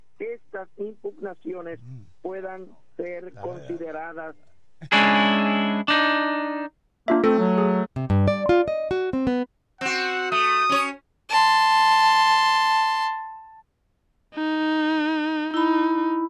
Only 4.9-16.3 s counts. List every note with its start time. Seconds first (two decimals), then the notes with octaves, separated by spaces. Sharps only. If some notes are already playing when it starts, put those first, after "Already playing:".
4.92 G#3 C#4 D4 E4 G#4
5.88 D4 D#4
7.08 A#3 D4 F4 E5
7.24 A3 C4 A4
7.38 F#3
7.58 G#4
7.96 C3
8.10 G2
8.28 D5
8.49 F4
8.68 D#5
8.91 F#4
9.13 C4
9.27 B3
9.81 C4 F#4 F#5
10.32 A3 D#6
10.69 C#4 C#5
11.29 A5 C6
14.34 D#4
15.54 D#4 E4 B5